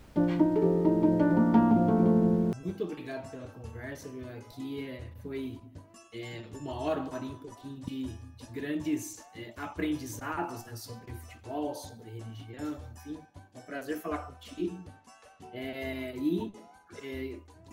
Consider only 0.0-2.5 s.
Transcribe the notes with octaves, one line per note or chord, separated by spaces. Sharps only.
F3 D4
F3 D#4
A4
F3 G4
A2 D#4
D#4
F3
D4
F3
A#3
A2 A#3
A#3
F3
A3
F3
A3
F3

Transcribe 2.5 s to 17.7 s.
Muito obrigado pela conversa, viu? Aqui é, foi é, uma hora, uma hora e um pouquinho de, de grandes é, aprendizados né, sobre futebol, sobre religião, enfim. É um prazer falar contigo. É, e é,